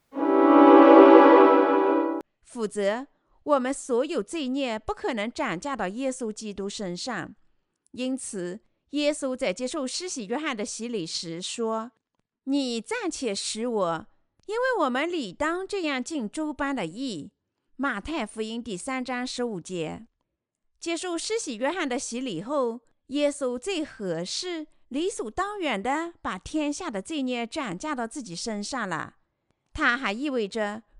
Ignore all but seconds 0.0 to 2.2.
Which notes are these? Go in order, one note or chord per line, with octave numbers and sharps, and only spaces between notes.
C#4 D4 E4 G4 B4